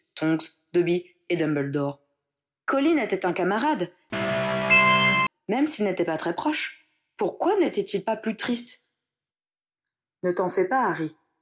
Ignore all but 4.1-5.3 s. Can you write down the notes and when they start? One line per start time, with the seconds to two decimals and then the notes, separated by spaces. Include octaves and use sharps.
4.13 G3 E4
4.70 C6 C7 E7